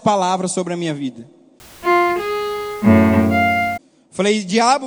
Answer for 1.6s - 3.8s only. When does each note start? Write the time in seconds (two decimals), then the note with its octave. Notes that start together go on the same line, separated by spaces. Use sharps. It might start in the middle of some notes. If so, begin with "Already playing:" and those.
1.84 F4
2.20 G#4
2.83 F#2 A2
3.32 F5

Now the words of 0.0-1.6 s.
palavra sobre a minha vida.